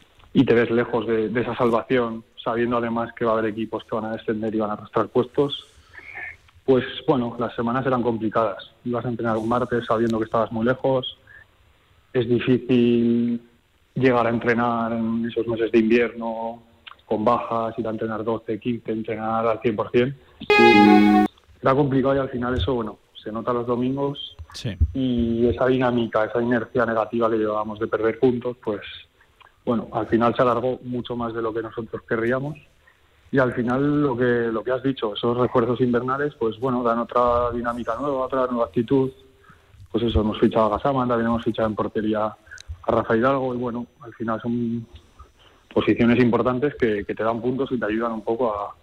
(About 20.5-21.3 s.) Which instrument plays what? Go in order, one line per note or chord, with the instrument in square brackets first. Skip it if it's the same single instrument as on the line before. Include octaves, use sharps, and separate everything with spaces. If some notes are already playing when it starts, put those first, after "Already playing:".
Already playing: [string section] G#4
[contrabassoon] A#2
G#2
[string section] F#4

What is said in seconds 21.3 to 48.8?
Era complicado y al final eso, bueno, se nota los domingos Sí. y esa dinámica, esa inercia negativa que llevábamos de perder puntos, pues bueno, al final se alargó mucho más de lo que nosotros querríamos. Y al final lo que lo que has dicho, esos refuerzos invernales, pues bueno, dan otra dinámica nueva, otra nueva actitud. pues eso, hemos fichado a Gasama, también hemos fichado en portería a Rafa Hidalgo y bueno, al final son posiciones importantes que, te dan puntos y te ayudan un poco